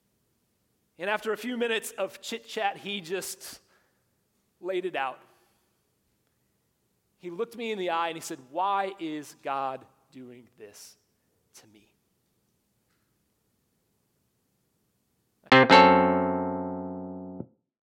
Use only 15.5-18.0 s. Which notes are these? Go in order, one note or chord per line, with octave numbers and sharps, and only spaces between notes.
C3 C4
F#2 C4 A4 C#5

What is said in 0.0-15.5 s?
And after a few minutes of chit chat, he just laid it out. He looked me in the eye and he said, Why is God doing this to me? I